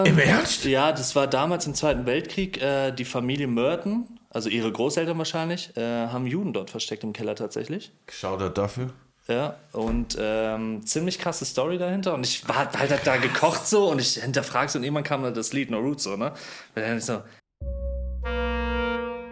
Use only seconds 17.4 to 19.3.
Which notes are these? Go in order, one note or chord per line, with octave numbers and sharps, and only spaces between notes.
B1 C#5
A#3 B4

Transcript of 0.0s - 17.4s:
Im Ernst? Ja, das war damals im Zweiten Weltkrieg. Äh, die Familie Merton, also ihre Großeltern wahrscheinlich, äh, haben Juden dort versteckt im Keller tatsächlich. Shoutout dafür. Ja, und ähm, ziemlich krasse Story dahinter. Und ich war halt da gekocht so und ich hinterfrag so und irgendwann kam dann das Lied No Roots so, ne? Und dann ich so,